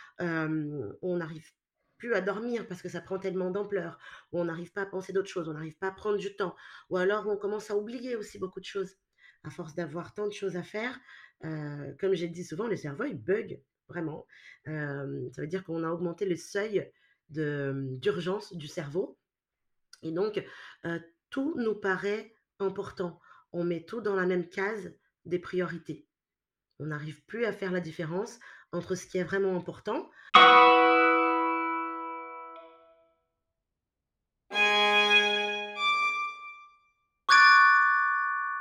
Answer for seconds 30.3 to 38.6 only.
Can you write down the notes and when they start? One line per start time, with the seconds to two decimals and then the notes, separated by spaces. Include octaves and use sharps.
30.35 E4 B4 F#5 C#6 D#6
34.52 G#3 G#5
35.77 D6
37.29 C#6 D6 F#6 G#6 A6 D7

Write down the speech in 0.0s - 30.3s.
euh, on n'arrive plus à dormir parce que ça prend tellement d'ampleur, où on n'arrive pas à penser d'autres choses, on n'arrive pas à prendre du temps, ou alors on commence à oublier aussi beaucoup de choses. À force d'avoir tant de choses à faire, euh, comme j'ai dit souvent, le cerveau, il bug vraiment. Euh, ça veut dire qu'on a augmenté le seuil d'urgence du cerveau. Et donc, euh, tout nous paraît important. On met tout dans la même case des priorités. On n'arrive plus à faire la différence entre ce qui est vraiment important